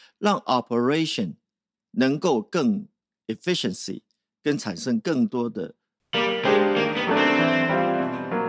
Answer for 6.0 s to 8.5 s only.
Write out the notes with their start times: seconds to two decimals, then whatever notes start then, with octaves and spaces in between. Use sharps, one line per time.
6.14 G3 A#3
6.45 G#3 D4 G4 C5
6.76 D#3 A#3
6.97 B3
7.07 F#3 A3 D4
7.17 C4
7.38 E3
7.69 G3 C4 F4
8.00 B2
8.31 F#3 A#3